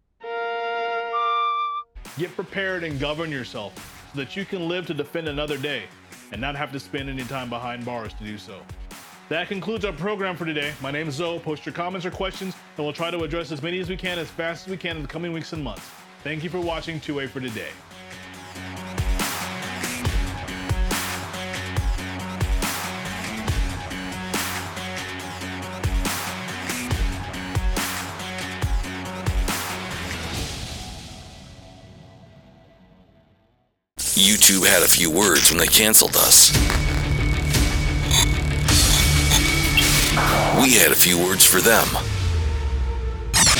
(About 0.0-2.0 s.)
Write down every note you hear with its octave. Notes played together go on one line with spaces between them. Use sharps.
A#4 F5
D6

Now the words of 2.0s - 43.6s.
get prepared, and govern yourself so that you can live to defend another day and not have to spend any time behind bars to do so. That concludes our program for today. My name is Zoe. Post your comments or questions, and we'll try to address as many as we can as fast as we can in the coming weeks and months. Thank you for watching 2A for Today. YouTube had a few words when they canceled us. We had a few words for them.